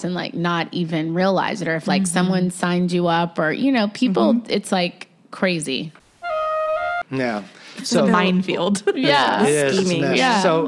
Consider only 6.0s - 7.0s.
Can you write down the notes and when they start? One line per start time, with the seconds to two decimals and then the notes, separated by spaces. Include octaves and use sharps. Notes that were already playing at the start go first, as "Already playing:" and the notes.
6.23 F5
6.30 D#5
6.67 D#5
6.77 F5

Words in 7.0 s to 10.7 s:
Yeah. It's a minefield. Yeah, It is, Scheming. Yeah. So